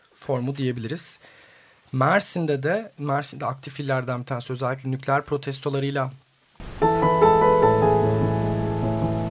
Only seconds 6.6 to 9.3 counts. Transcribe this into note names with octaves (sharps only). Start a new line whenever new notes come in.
E3 A4 A5
E3 B4 B5
G#3 A4 A5
G#3 B4 B5
A2 A4 A5
E3 G#4 G#5
A2
E3
G#3
G#3
A2
E3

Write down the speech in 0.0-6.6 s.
formu diyebiliriz. Mersin'de de Mersin'de aktif illerden bir tanesi özellikle nükleer protestolarıyla